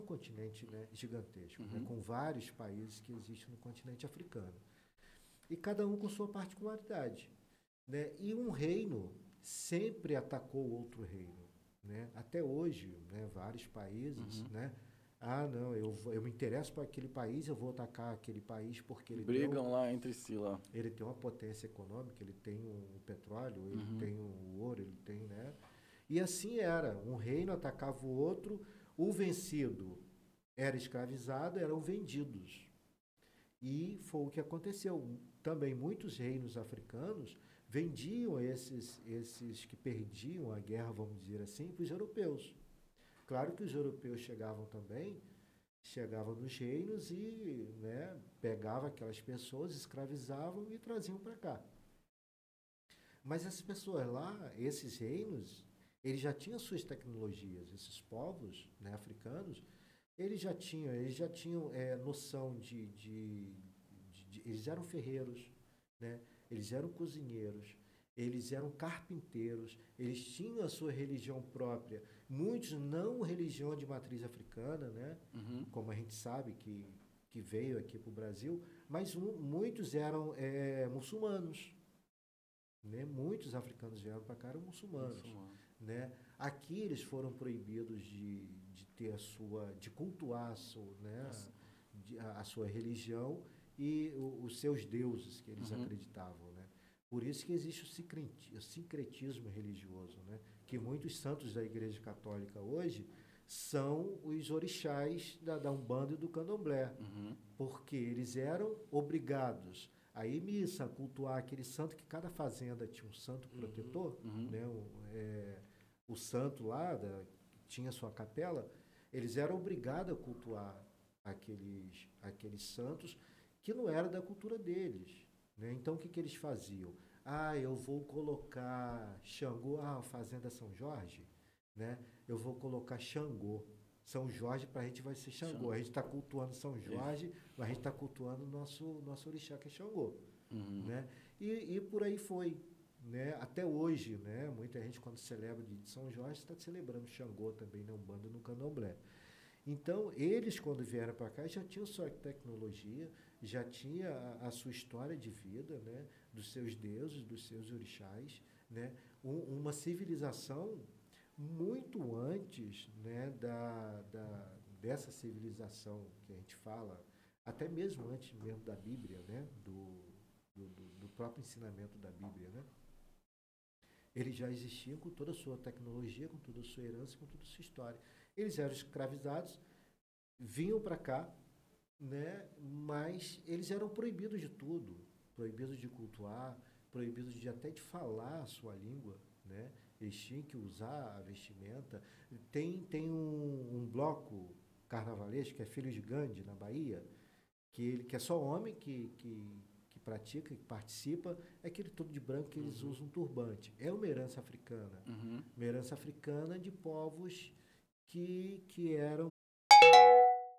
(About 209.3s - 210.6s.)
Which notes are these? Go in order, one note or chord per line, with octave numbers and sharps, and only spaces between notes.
G#5
B4
F#5